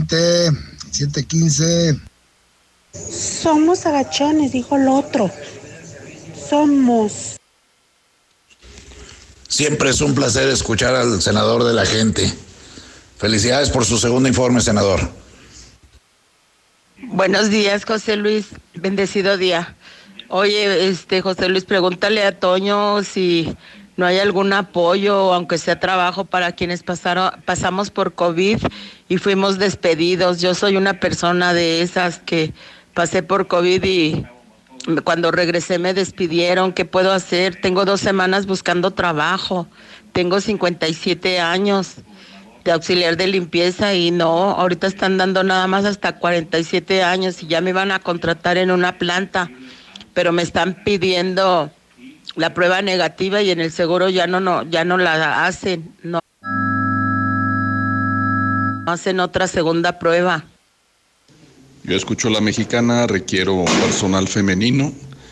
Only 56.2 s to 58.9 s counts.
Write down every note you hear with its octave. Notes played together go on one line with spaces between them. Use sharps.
G#2 G3 A3 C4 E6 G#6